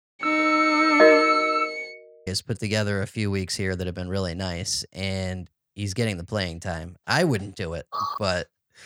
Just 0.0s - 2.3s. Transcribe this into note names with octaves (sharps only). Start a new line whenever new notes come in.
D#4 E6 C#7
F#4 A#4 D#5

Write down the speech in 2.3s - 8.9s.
has put together a few weeks here that have been really nice, and he's getting the playing time. I wouldn't do it, but